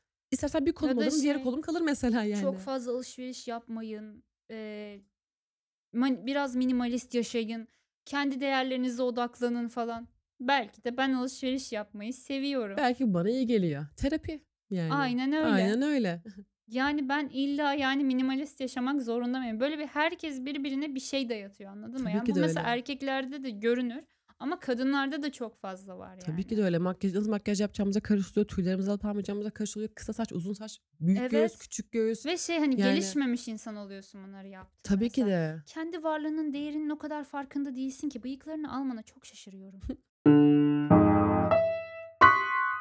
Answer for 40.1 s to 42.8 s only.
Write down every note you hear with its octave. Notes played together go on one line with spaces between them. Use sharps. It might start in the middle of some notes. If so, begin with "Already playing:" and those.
D3
F2 G#2
E5
C6 C#6 D#6 F#6 B6